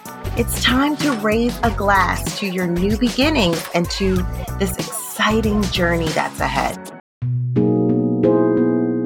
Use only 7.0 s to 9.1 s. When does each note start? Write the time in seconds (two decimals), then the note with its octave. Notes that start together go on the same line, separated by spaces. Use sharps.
7.22 B2
7.56 F#3 A#3 D#4 G#4
7.89 B3
8.23 E4 G#4 C5
8.57 B3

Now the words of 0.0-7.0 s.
It's time to raise a glass to your new beginnings and to this exciting journey that's ahead.